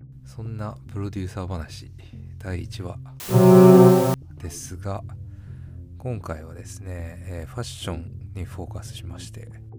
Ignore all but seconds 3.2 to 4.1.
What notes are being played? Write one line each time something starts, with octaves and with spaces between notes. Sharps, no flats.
C3 F#3